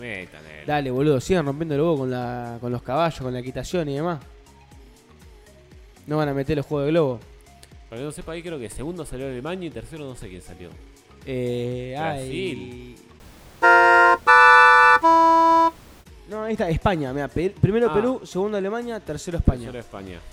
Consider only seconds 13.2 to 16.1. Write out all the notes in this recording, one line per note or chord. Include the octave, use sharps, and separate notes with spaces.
F4 A#4 C5 A#5
B4 A5 D6 E6
E4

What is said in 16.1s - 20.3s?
No, ahí está, España. Mira, primero Ah. Perú, segundo Alemania, tercero España. Tercero España.